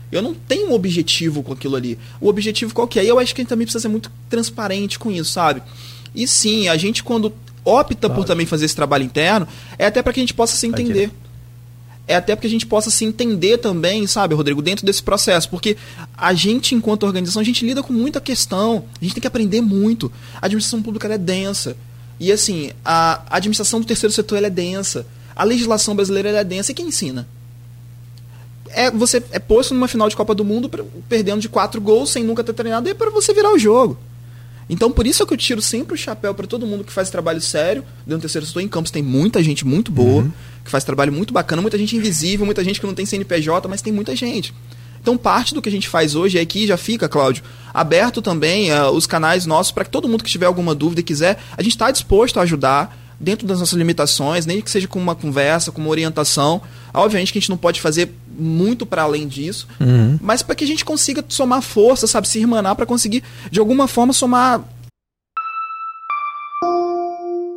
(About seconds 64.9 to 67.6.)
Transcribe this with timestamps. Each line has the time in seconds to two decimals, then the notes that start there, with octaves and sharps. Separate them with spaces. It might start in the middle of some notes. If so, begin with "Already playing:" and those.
65.37 E6
66.10 D6
66.62 F4